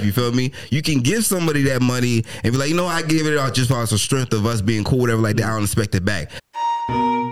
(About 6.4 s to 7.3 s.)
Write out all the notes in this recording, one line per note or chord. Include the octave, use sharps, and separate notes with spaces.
A#5
B2 A#4